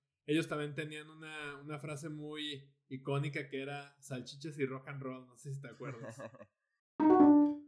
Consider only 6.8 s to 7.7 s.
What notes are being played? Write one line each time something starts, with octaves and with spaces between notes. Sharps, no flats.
D#4
F#4
D4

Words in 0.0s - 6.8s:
ellos también tenían una, una frase muy icónica que era salchichas y rock and roll, no sé si te acuerdas.